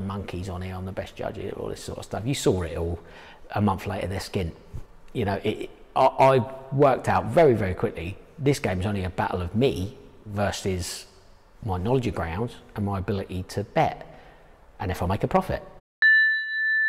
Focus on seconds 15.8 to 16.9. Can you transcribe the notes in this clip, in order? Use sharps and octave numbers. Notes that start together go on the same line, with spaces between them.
A6